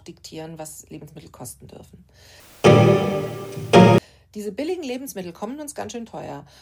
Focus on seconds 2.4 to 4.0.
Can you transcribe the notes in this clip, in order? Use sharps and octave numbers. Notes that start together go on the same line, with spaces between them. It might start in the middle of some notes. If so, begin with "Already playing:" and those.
A#2 G3 B3 D4 G4 A4
A#2 F#3 A#3 G#4 A#4